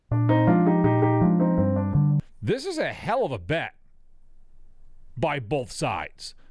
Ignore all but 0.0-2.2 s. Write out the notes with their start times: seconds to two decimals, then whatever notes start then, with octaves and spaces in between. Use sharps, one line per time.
0.11 A#2 D4
0.29 C4 D#4
0.47 F3 G#3 D4 F4
0.66 D#4 G4
0.84 A#2 D#4 G4
1.02 D#4 G4
1.21 F3 G#3 D4 F4
1.40 C4 D#4
1.58 G2 C4
1.76 D4
1.94 D3 G3 D4